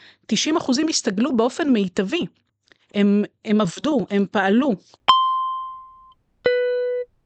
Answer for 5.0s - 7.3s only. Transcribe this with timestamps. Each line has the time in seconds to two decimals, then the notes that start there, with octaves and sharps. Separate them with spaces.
5.09 C6
6.46 B4